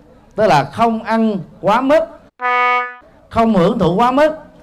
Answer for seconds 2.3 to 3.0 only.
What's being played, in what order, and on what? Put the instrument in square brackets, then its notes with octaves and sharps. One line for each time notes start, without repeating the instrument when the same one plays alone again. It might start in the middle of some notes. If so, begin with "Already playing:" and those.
[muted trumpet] B3